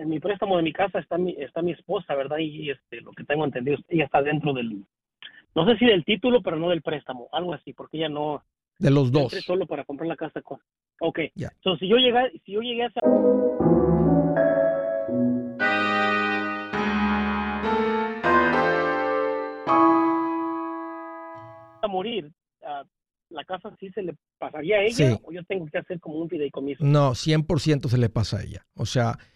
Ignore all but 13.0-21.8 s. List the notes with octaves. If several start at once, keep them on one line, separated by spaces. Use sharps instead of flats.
G#3 C4 D#4 G#4 B4 D#5
B4
D2 E3 F3
C#4 D4 F#5
C#5 E5 G#6
B2
G#2 G4 D#5 F#6 G6 B6
D2 G#3
A3 A#3 A4 A5
E2 F4 B4 D#5 C6 G6
D4 G4 A4 C5
E4 G#5 C#6 D#6